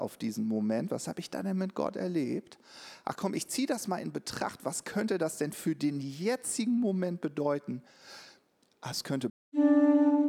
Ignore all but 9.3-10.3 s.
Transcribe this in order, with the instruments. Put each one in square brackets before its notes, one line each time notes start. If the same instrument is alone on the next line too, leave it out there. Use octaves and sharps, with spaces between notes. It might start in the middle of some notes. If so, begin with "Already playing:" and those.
[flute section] C#4 D4